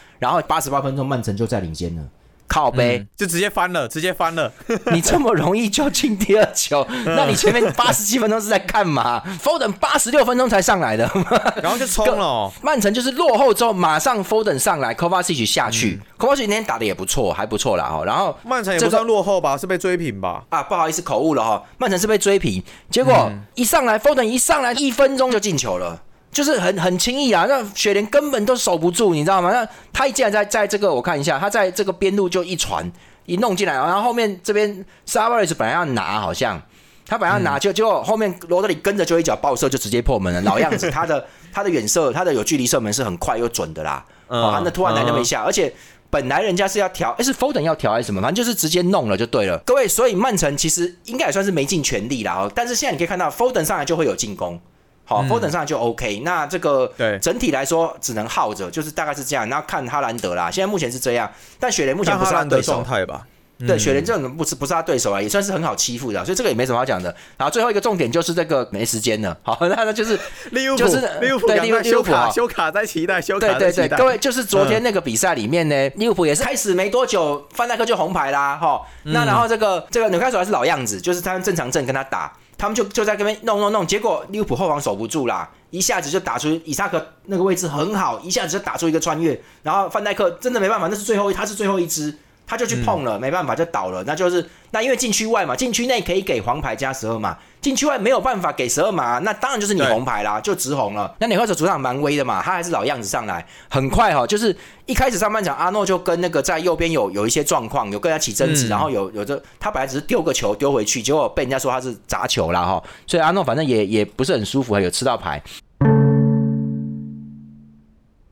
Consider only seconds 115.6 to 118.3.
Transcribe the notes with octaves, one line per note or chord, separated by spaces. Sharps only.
C#3 A3